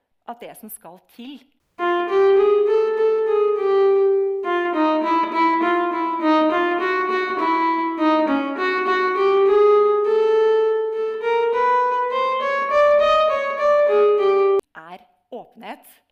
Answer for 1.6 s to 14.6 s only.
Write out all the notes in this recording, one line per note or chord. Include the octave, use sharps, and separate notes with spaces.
F4
G4
G#4
A4
A4
G#4
G4
F4
D#4
E4
E4
F4
E4
D#4
F4
F#4
F#4
E4
D#4
C#4
F#4
F#4
G4
G#4
A4
A4
A#4
B4
C5
C#5
D5
D#5
C#5
D5
G#4
G4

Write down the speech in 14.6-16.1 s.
er åpenhet,